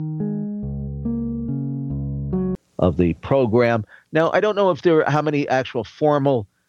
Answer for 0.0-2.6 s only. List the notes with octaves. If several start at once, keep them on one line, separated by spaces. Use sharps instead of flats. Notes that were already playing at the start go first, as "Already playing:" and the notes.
Already playing: D#3
G#3
C#2
A#3
C#3
C#2
F#3